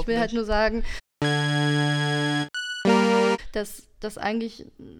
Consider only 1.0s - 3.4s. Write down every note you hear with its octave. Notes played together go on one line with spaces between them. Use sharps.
D3 G#6
F#6
G3 A#3 A#4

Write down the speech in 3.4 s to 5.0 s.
dass das eigentlich